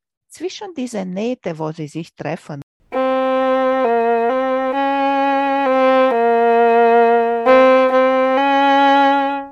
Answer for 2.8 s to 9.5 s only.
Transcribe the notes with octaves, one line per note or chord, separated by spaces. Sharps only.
C4
A#3
C4
C#4
C4
A#3
C4
C4
C#4